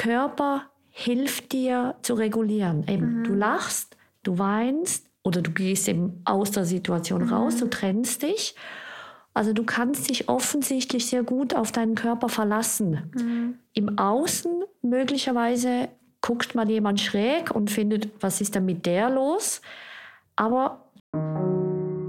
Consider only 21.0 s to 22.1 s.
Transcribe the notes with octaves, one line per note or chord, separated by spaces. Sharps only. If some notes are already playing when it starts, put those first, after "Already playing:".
D#3
F#3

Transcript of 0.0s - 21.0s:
Körper hilft dir zu regulieren. Eben, du lachst, du weinst oder du gehst eben aus der Situation raus, du trennst dich. Also du kannst dich offensichtlich sehr gut auf deinen Körper verlassen. Im Außen möglicherweise guckt man jemand schräg und findet, was ist denn mit der los? Aber